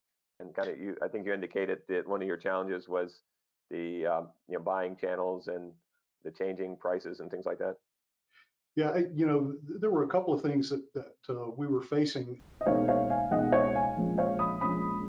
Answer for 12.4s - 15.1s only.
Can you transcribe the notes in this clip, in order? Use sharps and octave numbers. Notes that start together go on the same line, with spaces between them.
D#5
C#2 B2 A#3 D#4 C#5 F5
C#5 F5
F5 G#5
C#2 B2 A#3 D#4 D#5 F#5
C#5
F5 G#5
A#1 A#2 G#3 C#4
C#5 F5
B5 D#6
A#1 A#2 G#3 C#4 B5 D#6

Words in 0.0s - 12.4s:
And kind of you, I think you indicated that one of your challenges was the um, you know buying channels and the changing prices and things like that. Yeah, you know, there were a couple of things that, that uh, we were facing